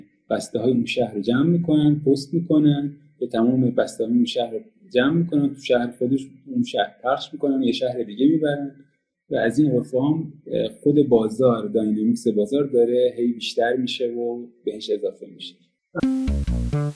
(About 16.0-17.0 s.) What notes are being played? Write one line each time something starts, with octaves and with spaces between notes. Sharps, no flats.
C4
C#2
A#1
D3